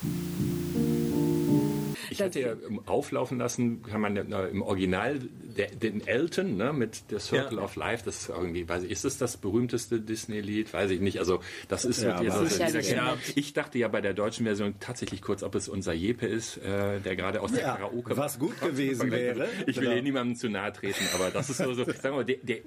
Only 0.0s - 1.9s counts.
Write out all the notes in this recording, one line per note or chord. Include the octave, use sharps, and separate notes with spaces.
F2 D3 F3
F2 D3 F3
D#3 A#3 D4 F4
D#3 A#3 D4 F4
D3 G#3 D4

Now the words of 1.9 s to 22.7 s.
Ich dass hatte ja ähm, auflaufen lassen, kann man ja, äh, im Original der, den Elton ne, mit der Circle Ja. of Life, das ist irgendwie, weiß ich, ist das das berühmteste Disney-Lied? Weiß ich nicht. Also das ist Ja, dieser sicherlich. Kinder. Ich dachte ja bei der deutschen Version tatsächlich kurz, ob es unser Jepe ist, äh, der gerade aus der Ja, Karaoke was gut gewesen wäre. Ich will Genau. hier niemandem zu nahe treten, aber das ist so, so sagen wir mal, der, der